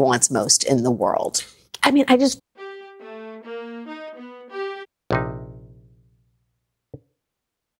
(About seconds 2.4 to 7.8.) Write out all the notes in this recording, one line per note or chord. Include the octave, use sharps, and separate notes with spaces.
G4
A3
A#3
D#4
B3
G4
A#1 C3 D#4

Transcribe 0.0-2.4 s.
wants most in the world. I mean, I just